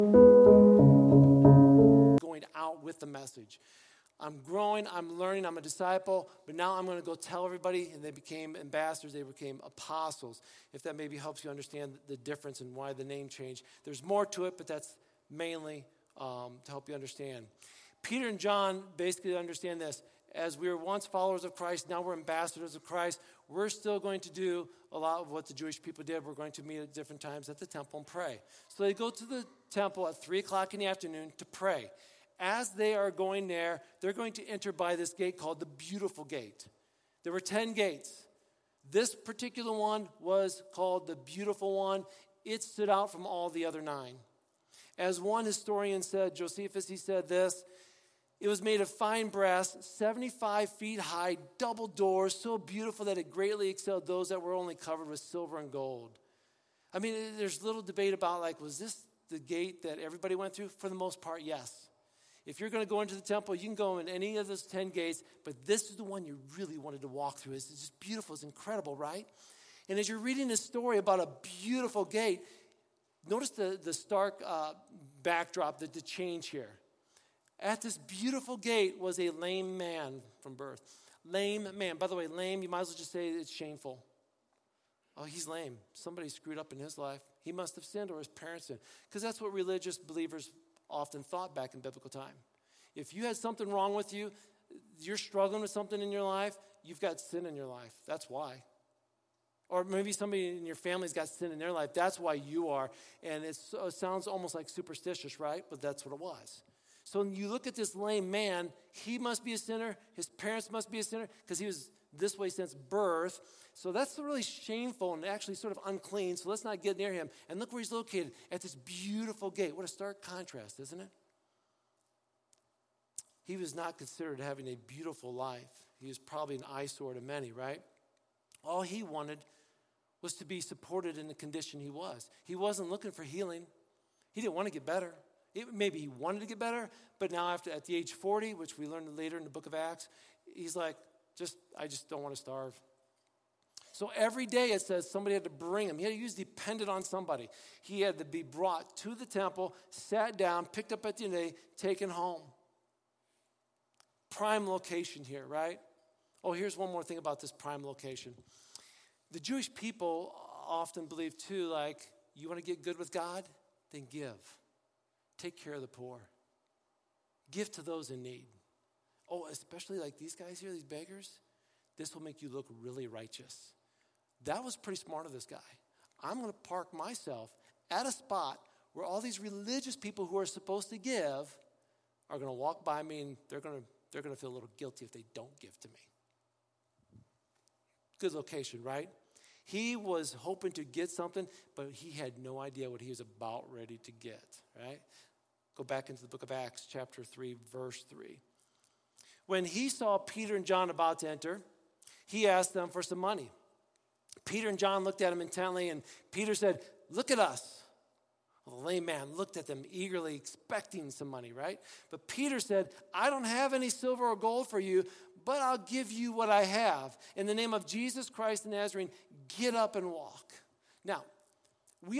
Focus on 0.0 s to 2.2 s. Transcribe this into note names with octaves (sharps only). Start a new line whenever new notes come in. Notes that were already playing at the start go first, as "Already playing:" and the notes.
Already playing: G#3
B3
G#3
C#3
C#3
C#3
A3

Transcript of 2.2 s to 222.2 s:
going out with the message. I'm growing, I'm learning, I'm a disciple, but now I'm going to go tell everybody. And they became ambassadors, they became apostles. If that maybe helps you understand the difference and why the name changed. There's more to it, but that's mainly um, to help you understand. Peter and John basically understand this as we were once followers of Christ, now we're ambassadors of Christ. We're still going to do a lot of what the Jewish people did. We're going to meet at different times at the temple and pray. So they go to the temple at 3 o'clock in the afternoon to pray. As they are going there, they're going to enter by this gate called the Beautiful Gate. There were 10 gates. This particular one was called the Beautiful One. It stood out from all the other nine. As one historian said, Josephus, he said this it was made of fine brass, 75 feet high, double doors, so beautiful that it greatly excelled those that were only covered with silver and gold. I mean, there's little debate about like, was this the gate that everybody went through? For the most part, yes. If you're going to go into the temple, you can go in any of those 10 gates, but this is the one you really wanted to walk through. It's just beautiful, it's incredible, right? And as you're reading this story about a beautiful gate, notice the, the stark uh, backdrop, the, the change here At this beautiful gate was a lame man from birth. Lame man. By the way, lame, you might as well just say it's shameful. Oh, he's lame. Somebody screwed up in his life. He must have sinned or his parents sinned. Because that's what religious believers often thought back in biblical time. If you had something wrong with you, you're struggling with something in your life, you've got sin in your life. That's why. Or maybe somebody in your family's got sin in their life. That's why you are. And it sounds almost like superstitious, right? But that's what it was. So when you look at this lame man, he must be a sinner. His parents must be a sinner because he was this way since birth. So that's really shameful and actually sort of unclean. So let's not get near him. And look where he's located at this beautiful gate. What a stark contrast, isn't it? He was not considered having a beautiful life. He was probably an eyesore to many, right? All he wanted was to be supported in the condition he was. He wasn't looking for healing. He didn't want to get better. It, maybe he wanted to get better, but now after at the age 40, which we learned later in the book of Acts, he's like, just I just don't want to starve. So every day it says somebody had to bring him. He, had, he was dependent on somebody. He had to be brought to the temple, sat down, picked up at the end of the day, taken home. Prime location here, right? Oh, here's one more thing about this prime location. The Jewish people often believe too, like, you want to get good with God? Then give. Take care of the poor. Give to those in need. Oh, especially like these guys here, these beggars, this will make you look really righteous. That was pretty smart of this guy. I'm going to park myself at a spot where all these religious people who are supposed to give are going to walk by me and they're going to, they're going to feel a little guilty if they don't give to me. Good location, right? He was hoping to get something, but he had no idea what he was about ready to get, right? Go back into the book of Acts, chapter 3, verse 3. When he saw Peter and John about to enter, he asked them for some money. Peter and John looked at him intently, and Peter said, Look at us. Well, the lame man looked at them eagerly, expecting some money, right? But Peter said, I don't have any silver or gold for you, but I'll give you what I have. In the name of Jesus Christ the Nazarene, get up and walk. Now, we